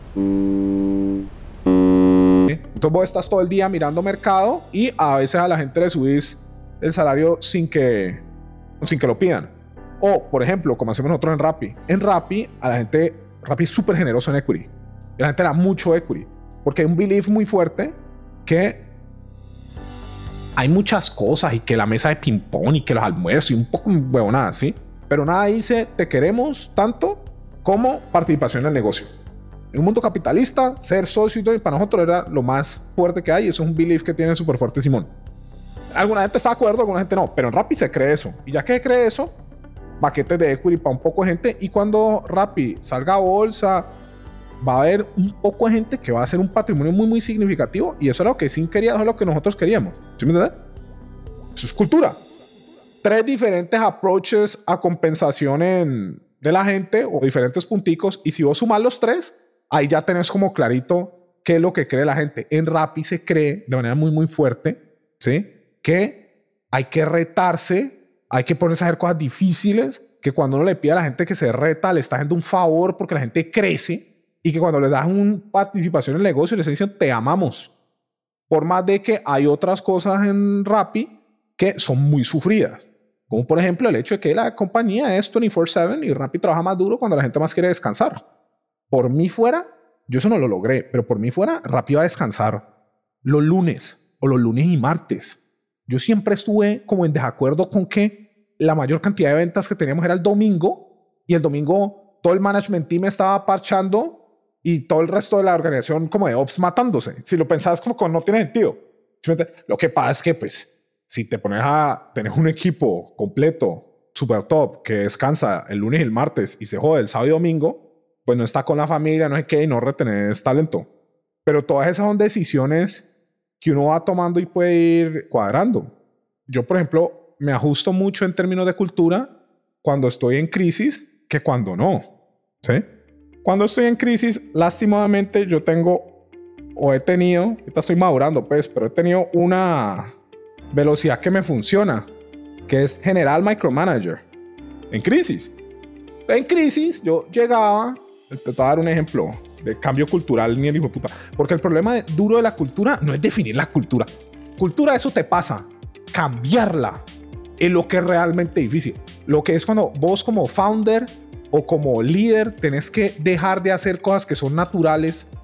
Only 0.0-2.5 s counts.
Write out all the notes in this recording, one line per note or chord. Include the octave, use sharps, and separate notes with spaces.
G2
F#2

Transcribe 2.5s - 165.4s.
Entonces vos estás todo el día mirando mercado y a veces a la gente le subís el salario sin que, sin que lo pidan. O, por ejemplo, como hacemos nosotros en Rappi. En Rappi, a la gente, Rappi es súper generoso en equity. Y la gente da mucho equity. Porque hay un belief muy fuerte que hay muchas cosas y que la mesa de ping-pong y que los almuerzos y un poco huevonada, ¿sí? Pero nada dice, te queremos tanto como participación en el negocio. En un mundo capitalista, ser socio y todo, para nosotros era lo más fuerte que hay. Y eso es un belief que tiene súper fuerte Simón. Alguna gente está de acuerdo, alguna gente no. Pero en Rappi se cree eso. Y ya que se cree eso, paquetes de equity para un poco de gente. Y cuando Rappi salga a bolsa, va a haber un poco de gente que va a ser un patrimonio muy, muy significativo. Y eso es lo que Sin quería, eso es lo que nosotros queríamos. ¿Sí me entiendes? Eso es cultura. Tres diferentes approaches a compensación en, de la gente o diferentes punticos. Y si vos sumas los tres, ahí ya tenés como clarito qué es lo que cree la gente. En Rappi se cree de manera muy, muy fuerte, ¿sí? Que hay que retarse, hay que ponerse a hacer cosas difíciles, que cuando uno le pide a la gente que se reta, le está haciendo un favor porque la gente crece y que cuando le das una participación en el negocio, le está diciendo, te amamos. Por más de que hay otras cosas en Rappi que son muy sufridas. Como por ejemplo el hecho de que la compañía es 24/7 y Rappi trabaja más duro cuando la gente más quiere descansar. Por mí fuera, yo eso no lo logré, pero por mí fuera, Rappi va a descansar los lunes o los lunes y martes. Yo siempre estuve como en desacuerdo con que la mayor cantidad de ventas que teníamos era el domingo y el domingo todo el management team estaba parchando y todo el resto de la organización como de ops matándose. Si lo pensabas como que no tiene sentido. Lo que pasa es que pues si te pones a tener un equipo completo, super top, que descansa el lunes y el martes y se jode el sábado y domingo, pues no está con la familia, no hay que y no retener talento. Pero todas esas son decisiones que uno va tomando y puede ir cuadrando. Yo, por ejemplo, me ajusto mucho en términos de cultura cuando estoy en crisis que cuando no. ¿Sí? Cuando estoy en crisis, lastimosamente yo tengo o he tenido, ahorita estoy madurando pues, pero he tenido una velocidad que me funciona, que es general micromanager. En crisis. En crisis yo llegaba, te voy a dar un ejemplo de cambio cultural ni el hijo de puta, porque el problema duro de la cultura no es definir la cultura. Cultura eso te pasa, cambiarla es lo que es realmente difícil. Lo que es cuando vos como founder o como líder tenés que dejar de hacer cosas que son naturales